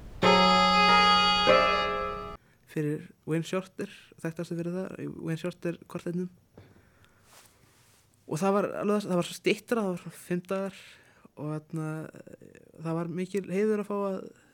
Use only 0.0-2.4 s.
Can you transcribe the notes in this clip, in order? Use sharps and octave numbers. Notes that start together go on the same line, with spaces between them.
F#3 G#4 A4 C5
A#4
C5 D5 E5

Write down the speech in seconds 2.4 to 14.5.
fyrir Wayne Shorter þekktastu fyrir það, Wayne Shorter kvartetnum. Og það var alveg, það var svo stittra það var svona fimm dagar og atna, það var mikil heiður að fá að